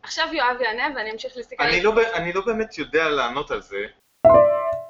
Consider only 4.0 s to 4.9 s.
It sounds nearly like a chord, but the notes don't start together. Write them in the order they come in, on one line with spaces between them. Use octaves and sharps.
E5 C6 D5